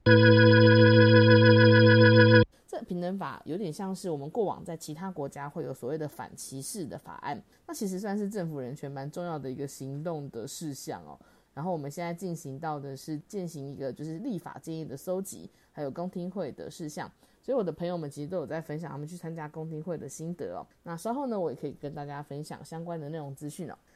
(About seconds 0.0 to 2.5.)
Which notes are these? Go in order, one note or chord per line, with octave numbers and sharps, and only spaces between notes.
A2 B4 G#6